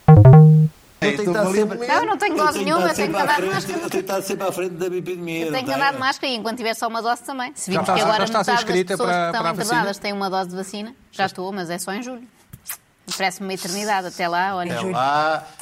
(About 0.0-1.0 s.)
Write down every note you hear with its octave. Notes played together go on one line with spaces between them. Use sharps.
D#3
G#2
C3
D#3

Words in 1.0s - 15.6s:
tenho que estar ali- sempre- Não, eu não tenho dose nenhuma, eu tenho que andar de máscara. Eu tenho que estar sempre à frente da epidemia. Eu não tenho que tenho? andar de máscara e enquanto tiver só uma dose também. Se vimos que agora já estás metade das pessoas para- que estão internadas têm uma dose de vacina, já estou, mas é só em julho. Parece-me uma eternidade. Até lá, olha. Até lá,